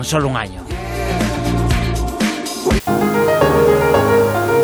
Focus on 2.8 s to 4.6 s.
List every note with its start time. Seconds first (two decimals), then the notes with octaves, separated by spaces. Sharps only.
2.87 G#1 G#2 D#3 F4
3.01 G#4
3.14 A#4
3.28 D#5
3.41 D#2 C#3 G#3 C#5
3.55 A#4
3.68 G#4
3.81 A#4
3.94 G#1 G#2 G#3 C#5
4.08 A#4
4.34 F4
4.48 C#3 A#4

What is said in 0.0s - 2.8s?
solo un año.